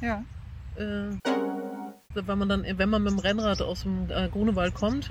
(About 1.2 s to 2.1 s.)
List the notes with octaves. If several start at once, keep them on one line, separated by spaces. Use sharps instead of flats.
G3 G#3 C4 C#4 A#4 F#5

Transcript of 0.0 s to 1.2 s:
Ja, Äh,